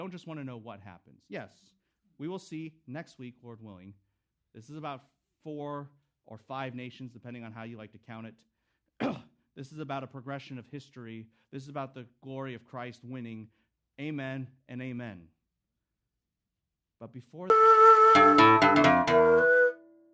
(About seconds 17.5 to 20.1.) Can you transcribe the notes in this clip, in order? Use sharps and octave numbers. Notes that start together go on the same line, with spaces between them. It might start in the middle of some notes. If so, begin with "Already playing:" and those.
Already playing: A4
G2
A2
G2
E2
F2
E2 A#4
B4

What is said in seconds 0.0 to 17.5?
don't just want to know what happens. Yes, we will see next week, Lord willing. This is about four or five nations, depending on how you like to count it. This is about a progression of history. This is about the glory of Christ winning. Amen and amen. But before